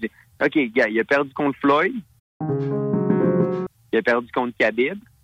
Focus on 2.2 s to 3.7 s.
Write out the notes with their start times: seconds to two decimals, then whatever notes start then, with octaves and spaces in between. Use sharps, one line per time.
2.40 D#3
2.49 C#3
2.71 G#3
2.93 F#3
3.10 F#3
3.20 F3
3.24 F#3
3.40 F#3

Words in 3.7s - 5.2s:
il a perdu contre Khabib,